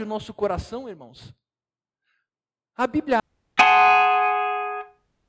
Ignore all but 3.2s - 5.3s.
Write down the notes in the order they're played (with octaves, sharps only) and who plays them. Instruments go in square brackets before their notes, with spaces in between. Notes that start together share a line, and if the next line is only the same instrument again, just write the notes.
[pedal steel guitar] G#4 F#5 G#5 A5 C6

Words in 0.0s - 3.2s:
o nosso coração, irmãos. A Bíblia